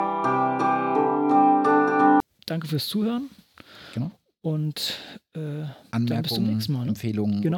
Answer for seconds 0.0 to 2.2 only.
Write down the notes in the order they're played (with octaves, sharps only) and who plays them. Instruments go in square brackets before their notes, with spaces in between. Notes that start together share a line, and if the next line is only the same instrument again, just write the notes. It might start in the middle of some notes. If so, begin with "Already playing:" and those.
Already playing: [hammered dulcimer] E3 G3 D5
C3 G4
E3 G3 G4
D3
G3 C4
D3 D4
G4
G3 C4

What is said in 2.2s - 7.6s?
danke fürs Zuhören. Genau. Und äh, Anmerkungen, Mal, ne? Empfehlungen genau.